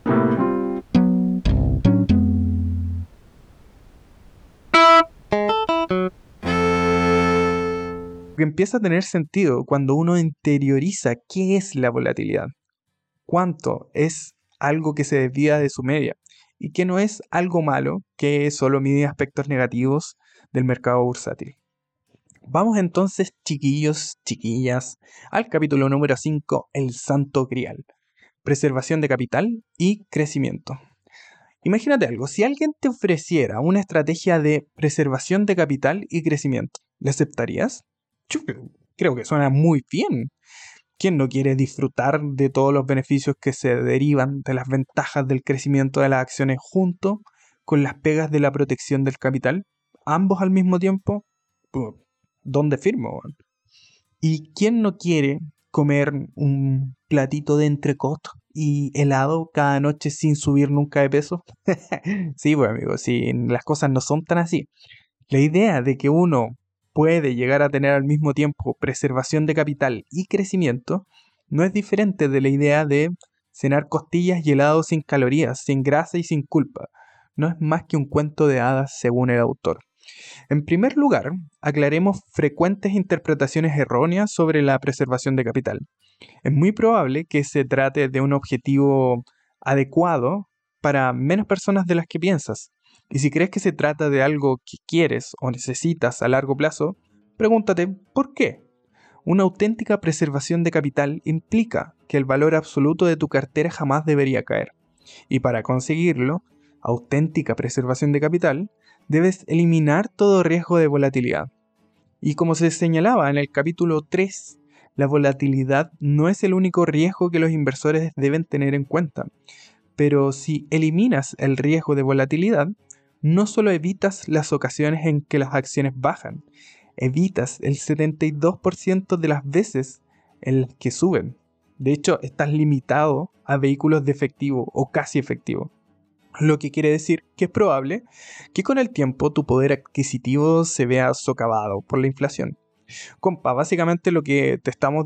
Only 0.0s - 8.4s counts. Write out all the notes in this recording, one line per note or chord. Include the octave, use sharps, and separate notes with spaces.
A2 C3 A#3 B3
G3 C4 F4
F#3 B3
G1 C2
A2 F#3 C#4 D4
F2 G#3 B3
E4
G#3
A4
E4
F#3
F2 A4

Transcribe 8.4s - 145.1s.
que empieza a tener sentido cuando uno interioriza qué es la volatilidad. Cuánto es algo que se desvía de su media y que no es algo malo que solo mide aspectos negativos del mercado bursátil. Vamos entonces, chiquillos, chiquillas, al capítulo número 5, el Santo Grial. Preservación de capital y crecimiento. Imagínate algo, si alguien te ofreciera una estrategia de preservación de capital y crecimiento, ¿le aceptarías? Creo que suena muy bien. ¿Quién no quiere disfrutar de todos los beneficios que se derivan de las ventajas del crecimiento de las acciones junto con las pegas de la protección del capital? Ambos al mismo tiempo. ¿Dónde firmo? ¿Y quién no quiere comer un platito de entrecot y helado cada noche sin subir nunca de peso? sí, pues amigos, sí, las cosas no son tan así. La idea de que uno puede llegar a tener al mismo tiempo preservación de capital y crecimiento, no es diferente de la idea de cenar costillas y helado sin calorías, sin grasa y sin culpa. No es más que un cuento de hadas según el autor. En primer lugar, aclaremos frecuentes interpretaciones erróneas sobre la preservación de capital. Es muy probable que se trate de un objetivo adecuado para menos personas de las que piensas, y si crees que se trata de algo que quieres o necesitas a largo plazo, pregúntate ¿por qué? Una auténtica preservación de capital implica que el valor absoluto de tu cartera jamás debería caer. Y para conseguirlo, auténtica preservación de capital, debes eliminar todo riesgo de volatilidad. Y como se señalaba en el capítulo 3, la volatilidad no es el único riesgo que los inversores deben tener en cuenta. Pero si eliminas el riesgo de volatilidad, no solo evitas las ocasiones en que las acciones bajan, evitas el 72% de las veces en las que suben. De hecho, estás limitado a vehículos de efectivo o casi efectivo. Lo que quiere decir que es probable que con el tiempo tu poder adquisitivo se vea socavado por la inflación. Compa, básicamente lo que te estamos